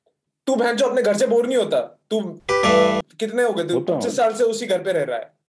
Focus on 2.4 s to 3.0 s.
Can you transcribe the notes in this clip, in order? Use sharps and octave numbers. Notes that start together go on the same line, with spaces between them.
G4 B4
G2 E3 A3 B4 D5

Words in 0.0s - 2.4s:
तू बहन जो अपने घर से बोर नहीं होता तू